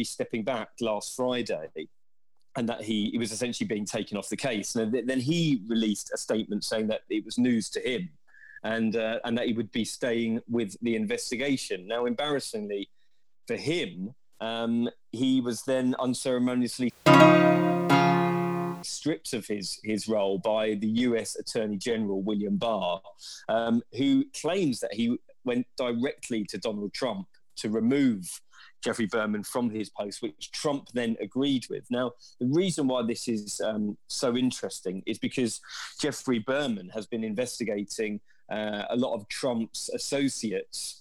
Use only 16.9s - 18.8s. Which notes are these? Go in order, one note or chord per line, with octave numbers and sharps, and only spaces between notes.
C#3 F3 D#4
C#4
D#4
C#3 F3 F4